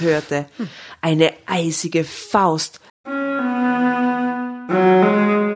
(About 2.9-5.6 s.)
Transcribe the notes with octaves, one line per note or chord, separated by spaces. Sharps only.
C#4
B3
F#3
G#3